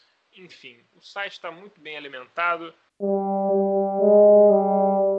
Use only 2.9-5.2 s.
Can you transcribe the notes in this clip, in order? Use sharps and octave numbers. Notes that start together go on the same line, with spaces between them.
G3
G3
G#3
G3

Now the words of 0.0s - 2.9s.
Enfim, o site está muito bem alimentado